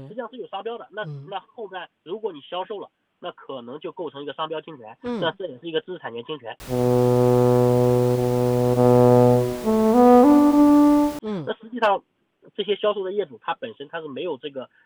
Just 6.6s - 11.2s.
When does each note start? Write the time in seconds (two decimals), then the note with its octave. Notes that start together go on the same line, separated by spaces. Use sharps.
6.70 B2
8.17 B2
8.76 B2
9.64 A3
9.94 B3
10.24 D4
10.53 D4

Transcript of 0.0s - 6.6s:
实际上是有商标的。那、嗯。那后面如果你销售了，那可能就构成一个商标侵权，嗯那这也是一个知识产权侵权。